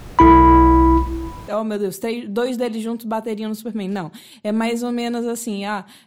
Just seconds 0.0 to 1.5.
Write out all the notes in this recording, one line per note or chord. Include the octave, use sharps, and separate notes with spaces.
B1 E4 B5